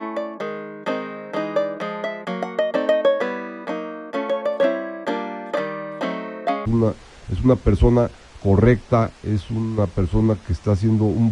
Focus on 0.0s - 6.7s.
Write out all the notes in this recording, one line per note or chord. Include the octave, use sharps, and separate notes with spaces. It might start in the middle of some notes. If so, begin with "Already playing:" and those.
Already playing: A3 C#4 E4
D5
D#3 G#3
D#3 G#3 C4 D#4
E3 G#3 D#4
D5
F3 G#3
E5
F#3 A#3
F#5
D#5
A3 C4 D#4 D5
D#5
C#5
G3 B3 E4
F#3 A#3 D#4
A3 C#4 F4
C#5
D5
G3 C4 E4 C#5
G3 A#3 D4 F4
D#3 G3 C4 D#4 D5
F#3 A3 C4 D#4
G#3 C#4 F5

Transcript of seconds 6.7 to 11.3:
una, es una persona correcta, es una persona que está haciendo un